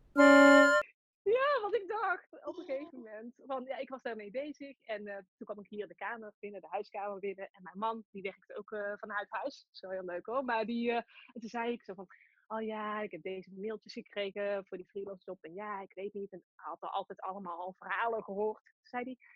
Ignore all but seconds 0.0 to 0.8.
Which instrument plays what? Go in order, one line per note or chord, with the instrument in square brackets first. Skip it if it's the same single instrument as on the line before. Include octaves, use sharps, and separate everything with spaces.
[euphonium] C#4 [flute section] D5 C6 F6